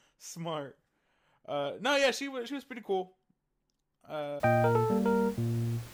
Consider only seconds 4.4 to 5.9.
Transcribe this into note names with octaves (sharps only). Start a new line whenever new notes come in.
A#2 D#5 G5
A#4
A4
G3 A#3
A#4
A#2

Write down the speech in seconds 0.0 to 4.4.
Smart. Uh, no, yeah, she was she was pretty cool. Uh,